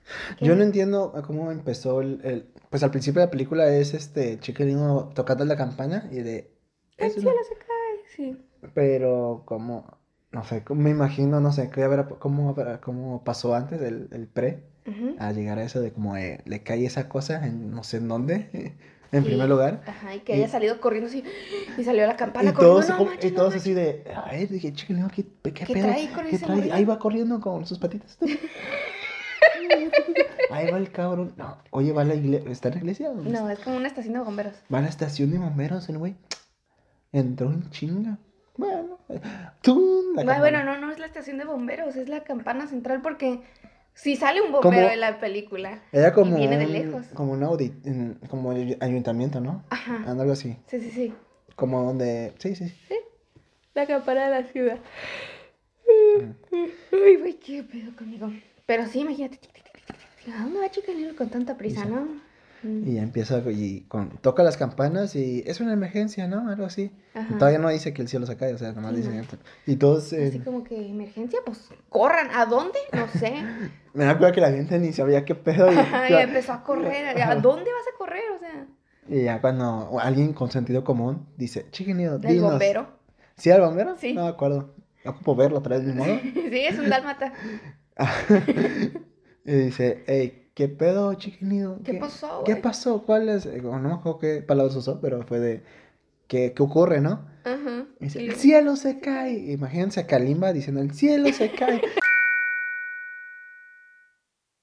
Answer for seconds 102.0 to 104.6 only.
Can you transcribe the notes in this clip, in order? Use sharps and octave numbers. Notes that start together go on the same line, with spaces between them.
F#6 A#6 C#7 D7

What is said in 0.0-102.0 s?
¿Qué? Yo no entiendo cómo empezó el, el- Pues al principio de la película es este chiquilino tocando la campana y de... El una- cielo se cae, sí. Pero como... No sé, me imagino, no sé, quería ver cómo, cómo pasó antes el, el pre. Ujú. a llegar a eso de como eh, le cae esa cosa en no sé en dónde, en primer lugar. Ajá, y que y- haya salido corriendo así, y salió la campana Y corriendo, todos, no manches, y no todos así de, a ver, dije, chiquilino, ¿qué, qué, ¿Qué pedo? trae con ¿Qué ese trae? Ahí va corriendo con sus patitas. Ahí va el cabrón. No, oye, va a la iglesia. ¿Está en la iglesia? ¿Dónde No, es como una estación de bomberos. Va a la estación de bomberos, el güey. Entró en chinga. Bueno, ¡tum! La bueno, no, no es la estación de bomberos, es la campana central porque si sale un bombero Como- en la película. Era como y viene de un, lejos. como un audit, como el ayuntamiento, ¿no? Ajá. Algo así. Sí, sí, sí. Como donde, sí, sí. sí. La campana de la ciudad. Mm. Ay, güey, qué pedo conmigo. Pero sí, imagínate. ¿A dónde va Chicanero con tanta prisa, Prisa. no? Mm, Y ya empieza y con, toca las campanas y es una emergencia, ¿no? Algo así. Ajá. todavía no dice que el cielo se cae, o sea, nomás dice. Y todos. eh, Así como que emergencia, pues corran. ¿A dónde? No sé. Me da cuenta que la gente ni sabía qué pedo. Y, Ajá, y empezó a correr. ¿A dónde vas a correr? O sea, Y ya cuando alguien con sentido común dice, chiquinito, el dinos. bombero. ¿Sí, al bombero? Sí. No me acuerdo. Ocupo verlo otra vez, mi modo. Sí, es un dálmata. y dice, hey, ¿qué pedo, chiquinito? ¿Qué pasó, ¿Qué pasó? ¿Cuál es? Eh, No me acuerdo qué palabras usó, pero fue de, ¿qué, qué ocurre, no? Ajá. Y dice, Y- el cielo se cae. Imagínense a Kalimba diciendo, el cielo se cae.